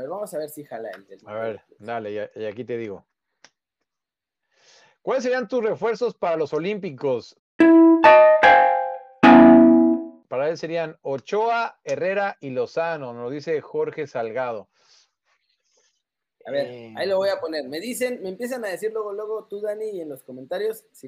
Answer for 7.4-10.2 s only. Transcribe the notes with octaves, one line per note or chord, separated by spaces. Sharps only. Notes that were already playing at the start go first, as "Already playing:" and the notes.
E4
D#5 A5
C5 F5 G5 G#5
B3 C#4 E4 E5 G#5